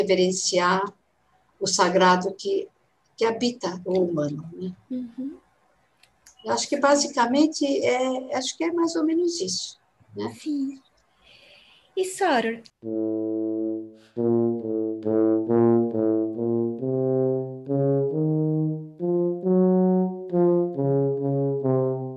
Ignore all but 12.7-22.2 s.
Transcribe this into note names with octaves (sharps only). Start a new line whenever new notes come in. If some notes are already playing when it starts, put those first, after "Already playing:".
A2
A#2
A2
A2
A#2
A2
A#2
C3
C#3
D#3
F3
F#3
F3
C#3
C#3
C3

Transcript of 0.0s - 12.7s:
reverenciar o sagrado que que habita o humano. Né? Uhum. Eu acho que basicamente é, acho que é mais ou menos isso. Né? Sim. E Soror,